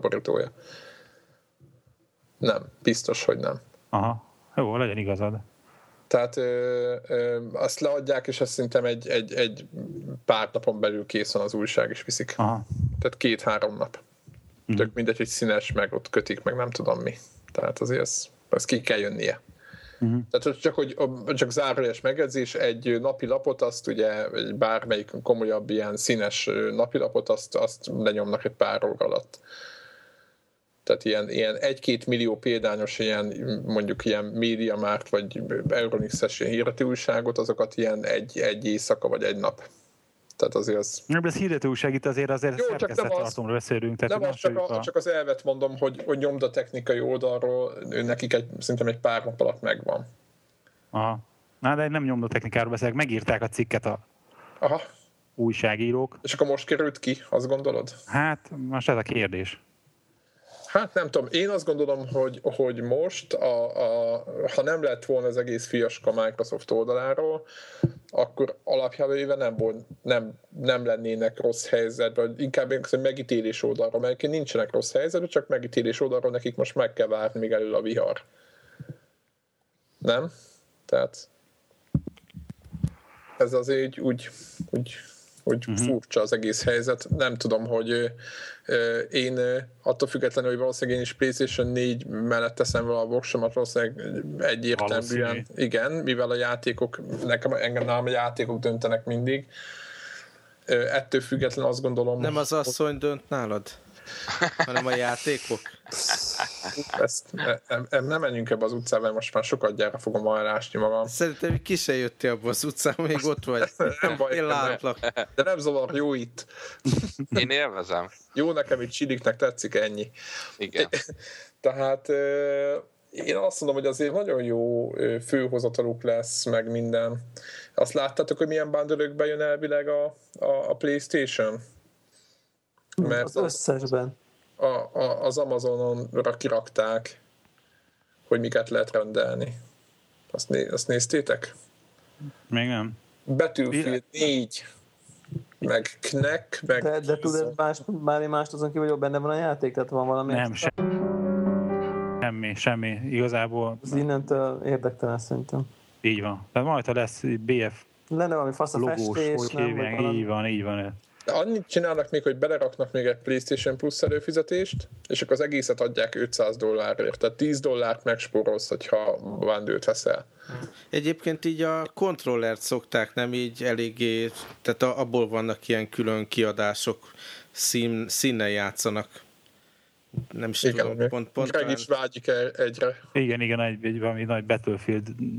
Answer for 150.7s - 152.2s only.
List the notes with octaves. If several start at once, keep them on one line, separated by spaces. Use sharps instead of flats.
E3 F#3 G3
G2
C#4
G2
G4
G4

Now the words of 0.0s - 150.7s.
borítója. Nem, biztos, hogy nem. Aha, jó, legyen igazad. Tehát ö, ö, azt leadják, és azt szerintem egy, egy, egy pár napon belül kész van az újság, és viszik. Aha. Tehát két-három nap. Mm. Tök mindegy, hogy színes, meg ott kötik, meg nem tudom mi. Tehát azért ez, ez ki kell jönnie. Uh-huh. Tehát csak, hogy csak zárójeles megjegyzés, egy napi lapot, azt ugye bármelyik komolyabb ilyen színes napi lapot, azt, azt lenyomnak egy pár óra alatt. Tehát ilyen, ilyen egy-két millió példányos ilyen, mondjuk ilyen média márt, vagy Euronix-es hirdető újságot, azokat ilyen egy, egy éjszaka, vagy egy nap. Tehát azért az... Nem, ez hirdető újság itt azért azért Jó, csak nem az, beszélünk. Tehát nem az, csak, a, a... csak az elvet mondom, hogy, hogy nyomda technikai oldalról nekik egy, szerintem egy pár nap alatt megvan. Aha. Na, de nem nyomda technikáról beszélek, megírták a cikket a Aha. újságírók. És akkor most került ki, azt gondolod? Hát, most ez a kérdés. Hát nem tudom, én azt gondolom, hogy, hogy most, a, a, ha nem lett volna az egész fiaska Microsoft oldaláról, akkor alapjában nem, volt, nem, nem lennének rossz helyzetben, inkább én megítélés oldalról, mert nincsenek rossz helyzetben, csak megítélés oldalról nekik most meg kell várni, még elő a vihar. Nem? Tehát ez azért úgy, úgy hogy uh-huh. furcsa az egész helyzet. Nem tudom, hogy én attól függetlenül, hogy valószínűleg én is PlayStation 4 mellett teszem vele a voksomat, valószínűleg egyértelműen, igen, mivel a játékok, nekem engem nálam a játékok döntenek mindig. Ettől függetlenül azt gondolom... Nem az asszony dönt nálad? hanem a játékok. Ezt, e, e, nem menjünk ebbe az utcába, most már sokat gyára fogom elásni magam. Szerintem ki se jöttél abba az utcába, még ott vagy. nem baj, Én látlak. De nem zavar, jó itt. Én élvezem. Jó nekem itt Csidiknek tetszik ennyi. Igen. Tehát én azt mondom, hogy azért nagyon jó főhozataluk lesz, meg minden. Azt láttátok, hogy milyen bundle jön elvileg a, a, a Playstation? Mert az összesben. A, a, az Amazonra kirakták, hogy miket lehet rendelni. Azt, né, azt néztétek? Még nem. Battlefield 4. meg Knek, meg... De, de tudod, más, bármi mást azon kívül, hogy benne van a játék? Tehát van valami Nem, extra?